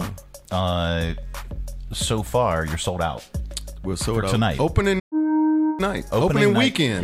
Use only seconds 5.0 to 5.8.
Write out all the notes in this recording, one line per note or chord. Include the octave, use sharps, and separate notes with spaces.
D#4